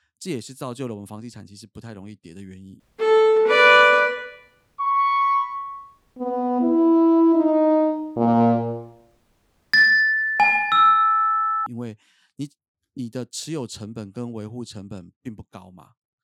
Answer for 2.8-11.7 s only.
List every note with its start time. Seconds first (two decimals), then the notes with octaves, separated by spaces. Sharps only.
2.99 A4
3.47 B4 D5
4.79 B5 C#6
6.19 B3
6.61 E4
7.35 D#4
8.17 A#2
9.73 A6
10.40 G#5
10.72 E6